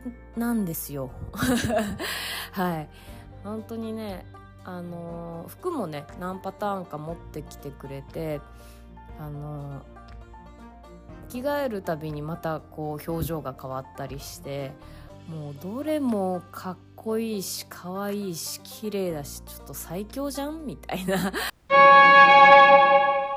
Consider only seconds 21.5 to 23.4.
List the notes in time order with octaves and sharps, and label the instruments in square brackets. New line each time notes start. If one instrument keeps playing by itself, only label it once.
[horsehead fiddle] C#5 G#5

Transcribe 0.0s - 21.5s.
なんですよ。はい。本当にねあの服もね何パターンか持ってきてくれてあの着替えるたびにまたこう表情が変わったりしてもうどれもかっこいいし可愛いし綺麗だしちょっと最強じゃんみたいな